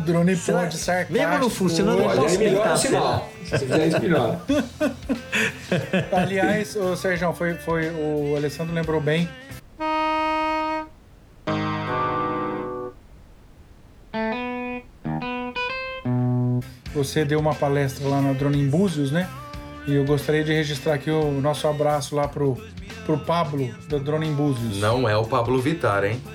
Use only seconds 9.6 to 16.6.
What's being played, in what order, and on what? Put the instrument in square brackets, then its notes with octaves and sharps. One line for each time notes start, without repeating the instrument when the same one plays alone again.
[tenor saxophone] D#4
[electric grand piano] G#2 D#3 D#4
[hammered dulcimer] B2 D4 D6
[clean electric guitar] A3
B3
D#2
B3
B4
C5
B2